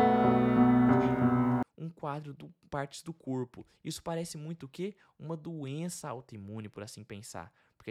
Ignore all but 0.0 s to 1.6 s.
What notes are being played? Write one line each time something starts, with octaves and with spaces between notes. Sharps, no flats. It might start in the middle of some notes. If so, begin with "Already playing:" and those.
Already playing: B1 B2 A3 B3
B1
B2
C2
B2